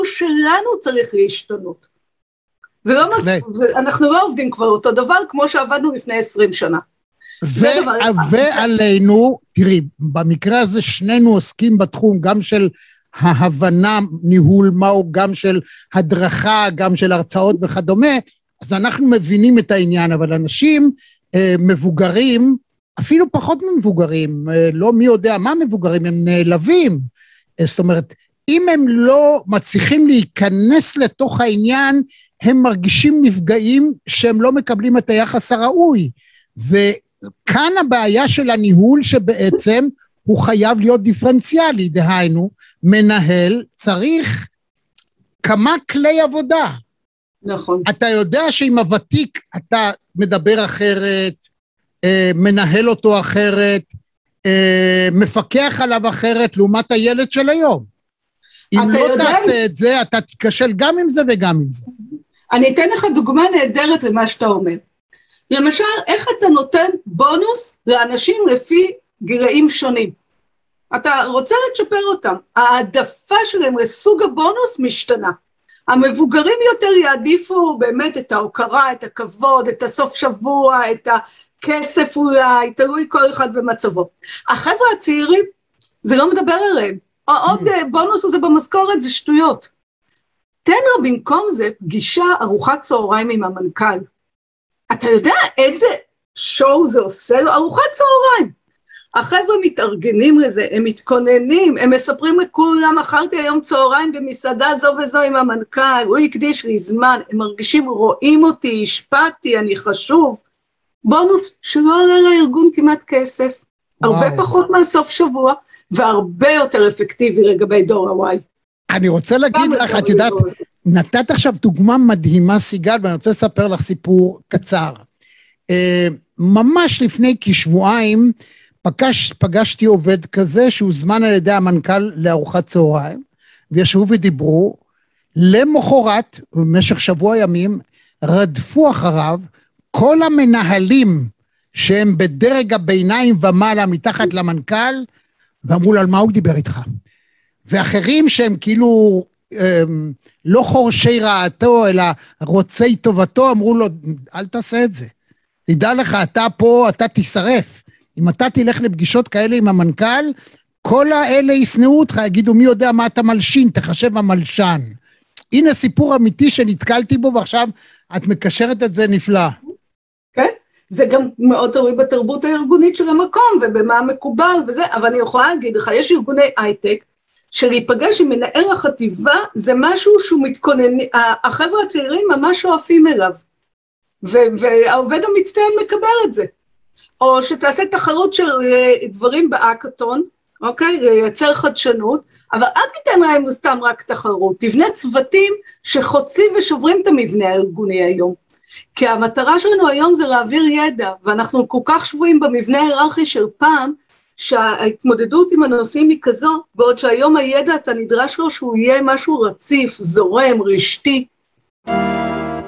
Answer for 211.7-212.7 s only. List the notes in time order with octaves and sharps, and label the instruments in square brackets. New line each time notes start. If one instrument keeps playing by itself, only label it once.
[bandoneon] D#2 A#3 E4 [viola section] G3 [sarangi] F5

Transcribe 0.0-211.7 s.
שלנו צריך להשתנות. זה לא מס... אנחנו לא עובדים כבר אותו דבר כמו שעבדנו לפני עשרים שנה. ו- ועלינו, תראי, במקרה הזה שנינו עוסקים בתחום גם של ההבנה, ניהול מהו, גם של הדרכה, גם של הרצאות וכדומה, אז אנחנו מבינים את העניין, אבל אנשים אה, מבוגרים, אפילו פחות ממבוגרים, אה, לא מי יודע מה מבוגרים, הם נעלבים. אה, זאת אומרת, אם הם לא מצליחים להיכנס לתוך העניין, הם מרגישים נפגעים שהם לא מקבלים את היחס הראוי. וכאן הבעיה של הניהול שבעצם הוא חייב להיות דיפרנציאלי, דהיינו, מנהל צריך כמה כלי עבודה. נכון. אתה יודע שעם הוותיק אתה מדבר אחרת, אה, מנהל אותו אחרת, אה, מפקח עליו אחרת לעומת הילד של היום. אם לא יודע... תעשה את זה, אתה תיכשל גם עם זה וגם עם זה. אני אתן לך דוגמה נהדרת למה שאתה אומר. למשל, איך אתה נותן בונוס לאנשים לפי גילאים שונים. אתה רוצה לצ'פר אותם, העדפה שלהם לסוג הבונוס משתנה. המבוגרים יותר יעדיפו באמת את ההוקרה, את הכבוד, את הסוף שבוע, את הכסף אולי, תלוי כל אחד ומצבו. החבר'ה הצעירים, זה לא מדבר עליהם. עוד mm. בונוס הזה במשכורת זה שטויות. תן לו במקום זה פגישה ארוחת צהריים עם המנכ"ל. אתה יודע איזה שואו זה עושה לו? ארוחת צהריים. החבר'ה מתארגנים לזה, הם מתכוננים, הם מספרים לכולם, אכלתי היום צהריים במסעדה זו וזו עם המנכ"ל, הוא הקדיש לי זמן, הם מרגישים, רואים אותי, השפעתי, אני חשוב. בונוס שלא עולה לארגון כמעט כסף. הרבה פחות מהסוף שבוע, והרבה יותר אפקטיבי לגבי דור ה-Y. אני רוצה להגיד לך, לגבי את יודעת. נתת עכשיו דוגמה מדהימה, סיגל, ואני רוצה לספר לך סיפור קצר. אה, ממש לפני כשבועיים פגשתי עובד כזה שהוזמן על ידי המנכ"ל לארוחת צהריים, וישבו ודיברו. למחרת, במשך שבוע ימים, רדפו אחריו כל המנהלים שהם בדרג הביניים ומעלה מתחת למנכ"ל, ואמרו לו, על מה הוא דיבר איתך? ואחרים שהם כאילו אמ, לא חורשי רעתו, אלא רוצי טובתו, אמרו לו, אל תעשה את זה. תדע לך, אתה פה, אתה תישרף. אם אתה תלך לפגישות כאלה עם המנכ"ל, כל האלה ישנאו אותך, יגידו, מי יודע מה אתה מלשין, תחשב המלשן. הנה סיפור אמיתי שנתקלתי בו, ועכשיו את מקשרת את זה נפלא. כן? זה גם מאוד תלוי בתרבות הארגונית של המקום ובמה מקובל וזה, אבל אני יכולה להגיד לך, יש ארגוני הייטק שלהיפגש עם מנהל החטיבה זה משהו שהוא מתכונן, החבר'ה הצעירים ממש שואפים אליו, והעובד המצטיין מקבל את זה. או שתעשה תחרות של אה, דברים באקתון, אוקיי? לייצר חדשנות, אבל אל תיתן להם סתם רק תחרות, תבנה צוותים שחוצים ושוברים את המבנה הארגוני היום. כי המטרה שלנו היום זה להעביר ידע, ואנחנו כל כך שבויים במבנה ההיררכי של פעם, שההתמודדות עם הנושאים היא כזו, בעוד שהיום הידע אתה נדרש לו שהוא יהיה משהו רציף, זורם, רשתי,